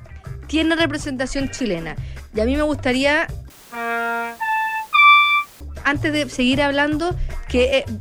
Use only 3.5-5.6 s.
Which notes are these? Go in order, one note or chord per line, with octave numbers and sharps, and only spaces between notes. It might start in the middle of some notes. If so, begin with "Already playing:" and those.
A#3
A5
D6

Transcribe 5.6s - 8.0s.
antes de seguir hablando que eh,